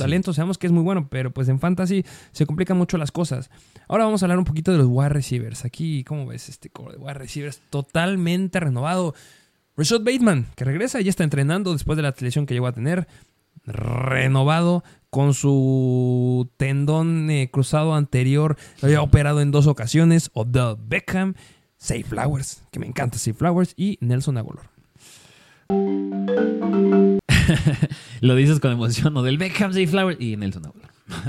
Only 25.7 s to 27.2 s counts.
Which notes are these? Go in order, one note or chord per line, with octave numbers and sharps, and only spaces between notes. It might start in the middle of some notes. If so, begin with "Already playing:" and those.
Already playing: G3 G4 G5
D4
G3
B4
A3 D4 A4
G3 E4
G3 G4
D4
G3 G4